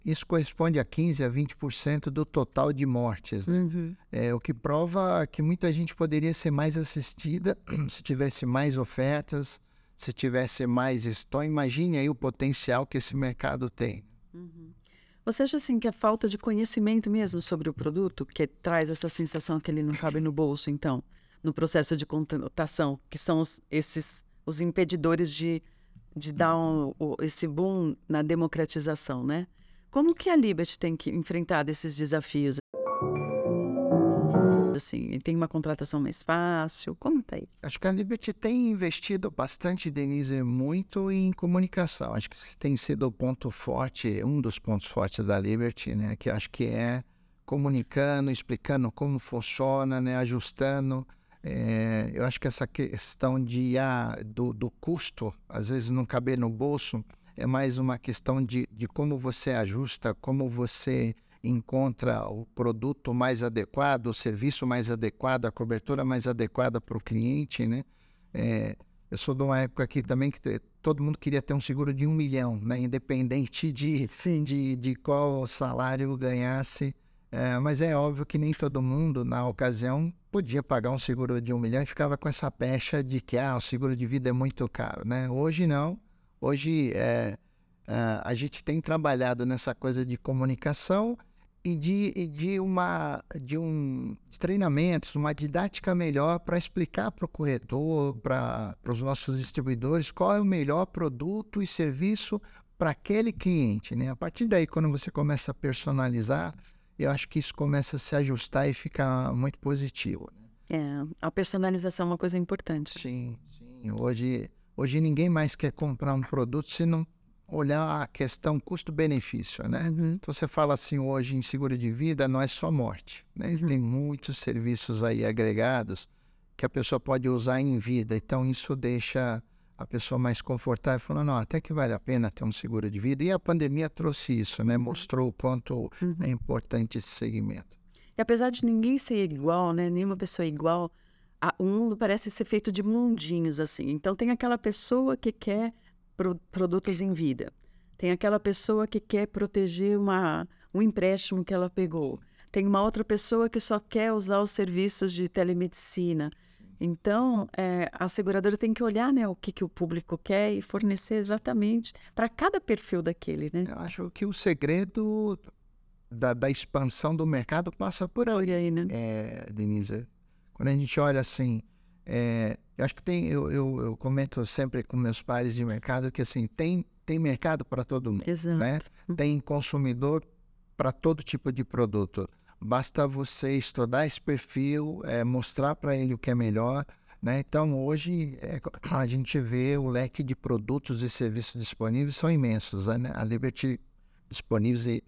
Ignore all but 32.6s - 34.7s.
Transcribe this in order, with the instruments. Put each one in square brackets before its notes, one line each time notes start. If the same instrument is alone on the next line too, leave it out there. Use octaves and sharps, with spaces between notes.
[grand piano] C5
C#6
D2
D7
C5
A#1
C4
C#5
A1
D#2
B1
A4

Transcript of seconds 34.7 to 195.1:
assim? Tem uma contratação mais fácil? Como está isso? Acho que a Liberty tem investido bastante, Denise, muito em comunicação. Acho que tem sido o ponto forte, um dos pontos fortes da Liberty, né? Que acho que é comunicando, explicando como funciona, né? Ajustando. É, eu acho que essa questão de ah, do, do custo, às vezes não caber no bolso, é mais uma questão de, de como você ajusta, como você encontra o produto mais adequado, o serviço mais adequado, a cobertura mais adequada para o cliente, né? É, eu sou de uma época aqui também que todo mundo queria ter um seguro de um milhão, né? Independente de, de, de qual salário ganhasse. É, mas é óbvio que nem todo mundo, na ocasião, podia pagar um seguro de um milhão e ficava com essa pecha de que ah, o seguro de vida é muito caro, né? Hoje não. Hoje é, é, a gente tem trabalhado nessa coisa de comunicação e de, de, uma, de um de treinamentos, uma didática melhor para explicar para o corretor, para os nossos distribuidores, qual é o melhor produto e serviço para aquele cliente. Né? A partir daí, quando você começa a personalizar, eu acho que isso começa a se ajustar e fica muito positivo. Né? É, a personalização é uma coisa importante. Sim, sim. Hoje, hoje ninguém mais quer comprar um produto se não olhar a questão custo-benefício, né? Uhum. Então você fala assim hoje em seguro de vida não é só morte, né? Uhum. Tem muitos serviços aí agregados que a pessoa pode usar em vida. Então isso deixa a pessoa mais confortável, falando, não, até que vale a pena ter um seguro de vida. E a pandemia trouxe isso, né? Uhum. Mostrou o quanto uhum. é importante esse segmento. E apesar de ninguém ser igual, né? Nenhuma pessoa é igual, a, o mundo parece ser feito de mundinhos, assim. Então tem aquela pessoa que quer pro, produtos em vida. Tem aquela pessoa que quer proteger uma, um empréstimo que ela pegou. Tem uma outra pessoa que só quer usar os serviços de telemedicina. Então, é, a seguradora tem que olhar né, o que, que o público quer e fornecer exatamente para cada perfil daquele. Né? Eu acho que o segredo da, da expansão do mercado passa por aí, aí né? É, Denise. Quando a gente olha assim, é, eu acho que tem, eu, eu, eu, comento sempre com meus pares de mercado que assim, tem, tem mercado para todo mundo. Exato. Né? Tem consumidor para todo tipo de produto. Basta você estudar esse perfil, é, mostrar para ele o que é melhor. Né? Então, hoje, é, a gente vê o leque de produtos e serviços disponíveis são imensos. Né? A Liberty disponibiliza,